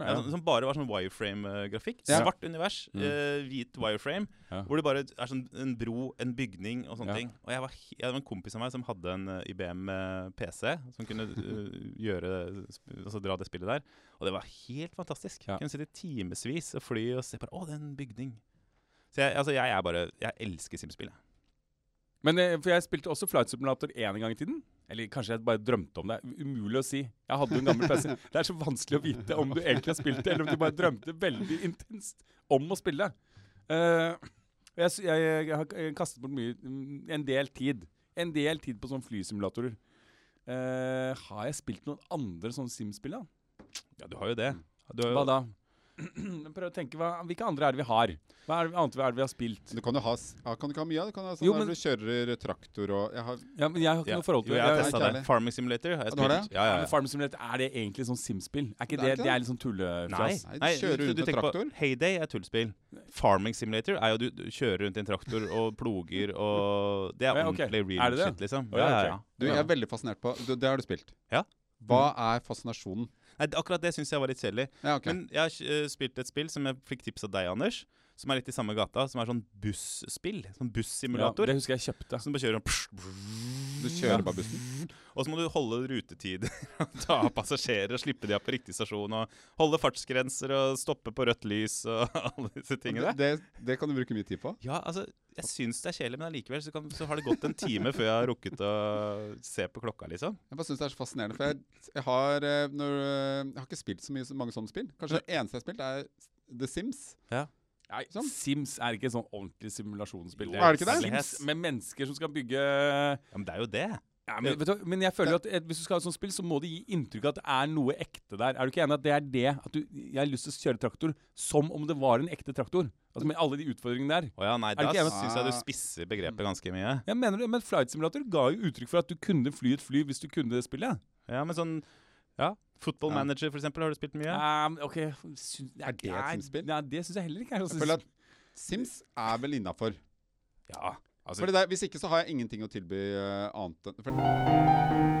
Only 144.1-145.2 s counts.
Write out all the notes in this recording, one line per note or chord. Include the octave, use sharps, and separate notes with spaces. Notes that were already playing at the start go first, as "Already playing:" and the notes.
Already playing: C3 D#3
F5
F#5
F#5
D#3 F5
G5
F#5
D#3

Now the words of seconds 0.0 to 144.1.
Ja. Som bare var sånn wireframe-grafikk. Ja. Svart univers, Mm. eh, hvit wireframe. Ja. Hvor det bare er sånn en bro, en bygning og sånne Ja. ting. Og jeg var, jeg var en kompis av meg som hadde en eh, IBM eh, PC som kunne uh, gjøre Altså dra det spillet der. Og det var helt fantastisk. Ja. Kunne sitte timevis og fly og se på Å, det er en bygning. Så jeg, altså, jeg er bare Jeg elsker Sim-spill. jeg. Men for jeg spilte også Flight Simulator én gang i tiden. Eller kanskje jeg bare drømte om det. Umulig å si. Jeg hadde en gammel PC. Det er så vanskelig å vite om du egentlig har spilt det, eller om du bare drømte veldig intenst om å spille. Uh, jeg, jeg, jeg har kastet bort mye mm, En del tid. En del tid på sånne flysimulatorer. Uh, har jeg spilt noen andre sånne Sims-spill, da? Ja, du har jo det. Har jo, Hva da? Prøv å tenke, hva, Hvilke andre er det vi har? Hva er det annet er det vi har spilt? Du kan jo ha, ja, kan du ikke ha mye av det? Du ha sånn Jo, der du kjører traktor og jeg har, Ja, men Jeg har ikke Ja. noe forhold til Jo, jeg har testa det. Farming Simulator har jeg spilt. det? Ja, ja, ja. Farming Simulator, er det egentlig sånn Sim-spill? Er ikke Det det, er det, er litt sånn tullefjas? Nei, du kjører rundt du med tenker på. Heyday er tullspill. Farming Simulator er jo du, du kjører rundt i en traktor og ploger og Det er ordentlig real Er det det? shit, liksom. Å, ja, Ja, ja, ja. Du, jeg er veldig fascinert på du, Det har du spilt. Ja. Hva er fascinasjonen? Nei, akkurat det syns jeg var litt kjedelig. Ja, okay. Men jeg har eh, spilt et spill som jeg fikk tips av deg, Anders. Som er litt i samme gata. Som er sånn busspill. Sånn Ja, det husker jeg kjøpte. som bare kjører sånn Du kjører bare bussen? Og så må du holde rutetider, ta av passasjerer slippe de av på riktig stasjon. Og holde fartsgrenser og stoppe på rødt lys og alle disse tingene. Det, det kan du bruke mye tid på. Ja, altså, jeg syns det er kjedelig, men allikevel så, kan- så har det gått en time før jeg har rukket å se på klokka, liksom. Jeg bare synes det er så fascinerende. For jeg, jeg, har, eh, når, eh, jeg har ikke spilt så mye, mange sånne spill. Kanskje det eneste jeg har spilt, er The Sims. Nei, Sånn. Sims er ikke sånn ordentlig simulasjonsspill. Jo, er det ikke det? Sims med mennesker som skal bygge Ja, Men det er jo det. ja, men, vet du, men jeg føler jo at eh, hvis du skal ha et sånt spill, så må det gi inntrykk av at det er noe ekte der. Er du ikke enig at det er det? At du, jeg har lyst til å kjøre traktor som om det var en ekte traktor. Altså Med alle de utfordringene der. Å ja, nei, det da syns jeg du spisser begrepet ganske mye. Jeg mener det, Men Flight Simulator ga jo uttrykk for at du kunne fly et fly hvis du kunne det spillet. Ja, men sånn Ja. Football Manager, for eksempel, har du spilt mye? Um, ok syns, Er det et Sims-spill? Nei, det syns jeg heller ikke er. Jeg føler at Sims er vel innafor. Ja. Altså, Fordi det, Hvis ikke så har jeg ingenting å tilby uh, annet enn For